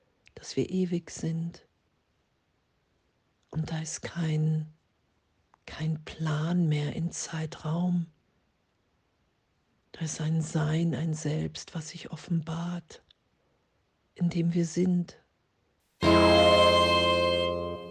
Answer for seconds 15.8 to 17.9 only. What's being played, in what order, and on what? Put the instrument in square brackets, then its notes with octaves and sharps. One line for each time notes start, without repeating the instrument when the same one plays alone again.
[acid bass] F2 [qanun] G#3 E4 A#5 [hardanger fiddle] C5 C6